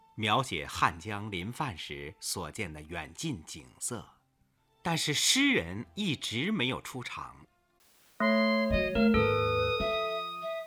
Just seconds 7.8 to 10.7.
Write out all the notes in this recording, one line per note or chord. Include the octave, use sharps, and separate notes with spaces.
A3 C#5 C6
E3 F#3 D#5
A3 A#4 F5
D#2 G#2 A4 B4 D#6
F3 E5
E5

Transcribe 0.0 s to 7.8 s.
描写汉江临泛时所见的远近景色，但是诗人一直没有出场。